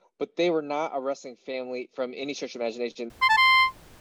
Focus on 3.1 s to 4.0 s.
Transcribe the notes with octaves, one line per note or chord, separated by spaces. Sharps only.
C6
A5
C6